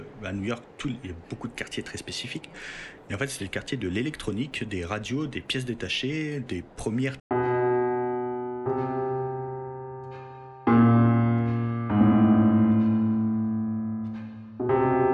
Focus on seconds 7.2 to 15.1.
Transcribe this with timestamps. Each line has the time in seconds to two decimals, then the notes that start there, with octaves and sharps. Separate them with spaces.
7.31 B2
8.66 C3
10.67 A#2
11.90 G#2
12.01 A2
14.60 B2
14.69 C3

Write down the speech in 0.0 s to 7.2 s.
à New York. Tout, il y a beaucoup de quartiers très spécifiques. Et en fait, c'était le quartier de l'électronique, des radios, des pièces détachées, des premières